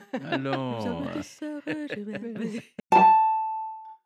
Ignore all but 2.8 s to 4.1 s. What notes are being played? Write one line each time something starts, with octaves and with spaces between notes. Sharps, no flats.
A5